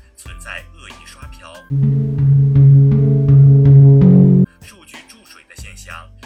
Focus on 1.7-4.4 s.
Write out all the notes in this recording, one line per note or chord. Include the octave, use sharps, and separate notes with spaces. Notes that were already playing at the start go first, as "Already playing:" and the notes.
Already playing: C#3
A3
C#3
C#3
A3
C#3
C#3
F#3